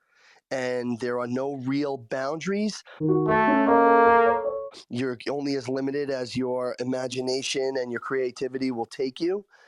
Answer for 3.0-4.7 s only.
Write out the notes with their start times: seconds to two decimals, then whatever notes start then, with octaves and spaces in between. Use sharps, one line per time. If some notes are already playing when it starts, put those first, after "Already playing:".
Already playing: D#3
3.08 F#4
3.27 A3 A4
3.47 C#4
3.67 A#3 D#5
3.86 A4
4.06 A4
4.26 C#5
4.45 C#5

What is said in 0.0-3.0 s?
And there are no real boundaries.